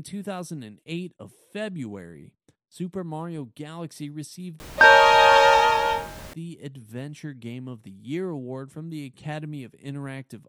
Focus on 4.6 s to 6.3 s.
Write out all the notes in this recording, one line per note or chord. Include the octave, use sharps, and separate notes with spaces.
A#4 C#5 D#5 G#5 A5 G6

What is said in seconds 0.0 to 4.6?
2008 of February, Super Mario Galaxy received